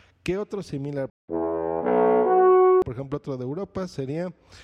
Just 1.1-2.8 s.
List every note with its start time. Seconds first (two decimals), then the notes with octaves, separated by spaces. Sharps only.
1.28 E2
1.81 B1
2.25 F#4